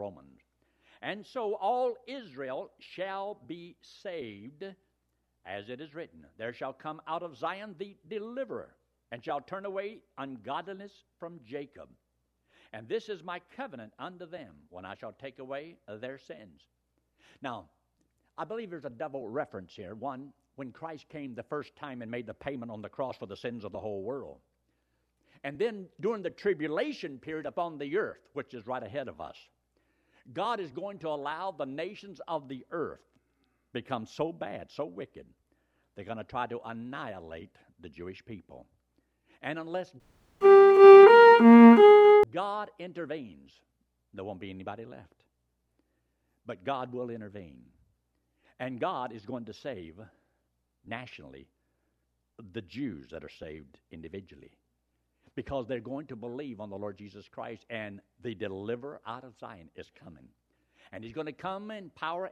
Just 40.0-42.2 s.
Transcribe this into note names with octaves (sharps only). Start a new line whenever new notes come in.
G4
G4
A#4
A#3
G#4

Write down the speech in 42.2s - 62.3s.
God intervenes, there won't be anybody left. But God will intervene. And God is going to save nationally the Jews that are saved individually because they're going to believe on the Lord Jesus Christ, and the deliverer out of Zion is coming. And he's going to come in power